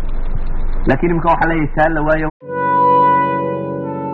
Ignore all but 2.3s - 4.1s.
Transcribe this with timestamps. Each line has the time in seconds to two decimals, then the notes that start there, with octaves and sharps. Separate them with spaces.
2.44 F#2 C#3 E3 G3 A#3 B4
3.82 A4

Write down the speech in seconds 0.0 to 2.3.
laakiin imika waxa leeyahy taa la waayo